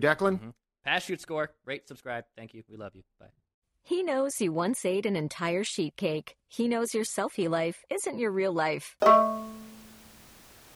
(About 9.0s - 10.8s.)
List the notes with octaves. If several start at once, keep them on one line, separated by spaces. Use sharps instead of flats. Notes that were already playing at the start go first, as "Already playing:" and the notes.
A3 D#5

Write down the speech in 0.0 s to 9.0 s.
Declan, Mhm. Pass, shoot, score. Rate, subscribe. Thank you. We love you. Bye. He knows you once ate an entire sheet cake. He knows your selfie life isn't your real life.